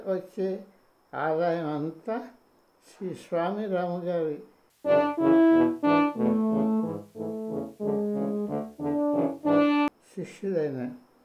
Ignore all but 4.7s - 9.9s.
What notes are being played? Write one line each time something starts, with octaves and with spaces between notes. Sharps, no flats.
F#2 C#3 E3 D4
F#2 C#3 E3 E4
E2 B2
G#2 E3 D4
E2 B2 A3
E2 C#3 E3
G#2 E3
G#2 E3 A3
E2 C#3 E3
F#2 D3 G#3
D2 C#3 E3
D2 D3
E2 D3 D4
F#2 C#3 E3
G#2 E3 D4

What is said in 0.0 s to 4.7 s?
వచ్చే ఆదాయం అంతా శ్రీ స్వామి రామగారి